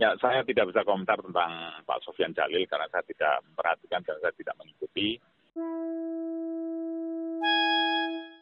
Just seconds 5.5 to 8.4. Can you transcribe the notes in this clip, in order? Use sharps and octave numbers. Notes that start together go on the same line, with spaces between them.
E4
G#5